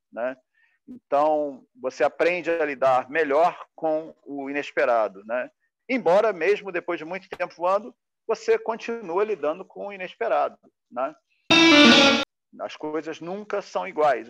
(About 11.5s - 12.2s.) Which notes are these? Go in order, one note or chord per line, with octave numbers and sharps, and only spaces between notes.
E4
D4
A#3
C#4